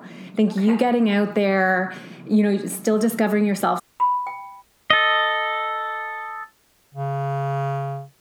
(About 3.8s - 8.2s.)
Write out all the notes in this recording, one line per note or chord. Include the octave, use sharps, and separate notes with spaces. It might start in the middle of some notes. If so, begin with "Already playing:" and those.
B5
G5
A4 D#5
C#3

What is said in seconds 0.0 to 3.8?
I think you getting out there, you know, still discovering yourself.